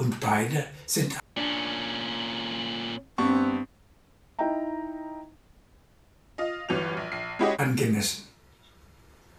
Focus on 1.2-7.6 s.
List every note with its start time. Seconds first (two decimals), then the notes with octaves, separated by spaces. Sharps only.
1.37 A#2 C#4 D4
3.18 G2 B3 C4 C#6
4.39 D#4 E4 D#5 E5 G5 A#5
6.38 F4 D#5
6.69 G1 G2 E3 F#3 F7
6.97 A#1
7.12 A#1 C7
7.39 G#3 C#4 E4 F#4 G4 D#5